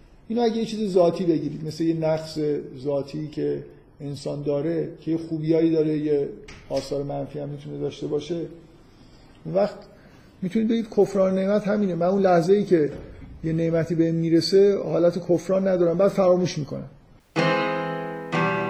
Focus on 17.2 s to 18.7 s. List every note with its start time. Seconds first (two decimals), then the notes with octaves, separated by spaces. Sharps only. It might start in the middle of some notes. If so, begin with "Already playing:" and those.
17.36 E3 G#3 C4
18.32 E2 B2 G3